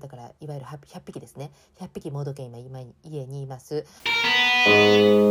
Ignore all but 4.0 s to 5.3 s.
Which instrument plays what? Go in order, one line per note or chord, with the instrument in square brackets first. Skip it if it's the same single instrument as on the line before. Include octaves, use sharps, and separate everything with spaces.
[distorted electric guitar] A#4
B3
[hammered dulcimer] G#2